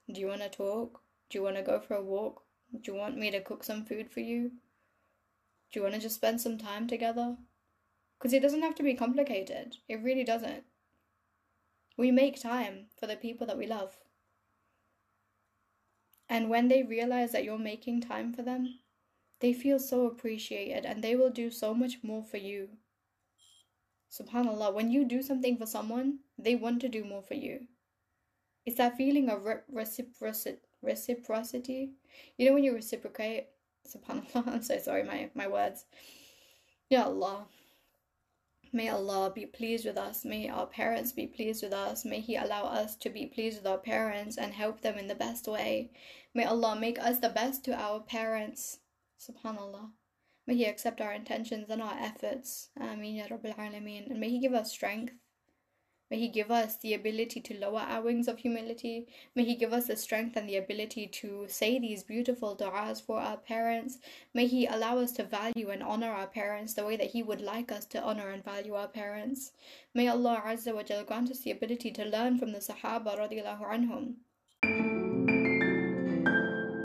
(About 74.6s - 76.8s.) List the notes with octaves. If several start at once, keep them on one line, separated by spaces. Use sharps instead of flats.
A3 D7
A3
F#3
C3
A3 D7
F#3 C7
F#3 A6
F#3
C4
E3
A3 G6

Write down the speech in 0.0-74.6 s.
Do you want to talk? Do you want to go for a walk? Do you want me to cook some food for you? Do you want to just spend some time together? Because it doesn't have to be complicated. It really doesn't. We make time for the people that we love. And when they realize that you're making time for them, they feel so appreciated and they will do so much more for you. Subhanallah, when you do something for someone, they want to do more for you. It's that feeling of re- reciprocity reciprocity. You know when you reciprocate? Subhanallah, I'm so sorry, my, my words. Ya Allah. May Allah be pleased with us. May our parents be pleased with us. May He allow us to be pleased with our parents and help them in the best way. May Allah make us the best to our parents. Subhanallah. May He accept our intentions and our efforts. Ameen Ya Rabbil Alameen. And may He give us strength May He give us the ability to lower our wings of humility. May He give us the strength and the ability to say these beautiful du'as for our parents. May He allow us to value and honor our parents the way that He would like us to honor and value our parents. May Allah Azza wa Jal grant us the ability to learn from the Sahaba radiallahu anhum.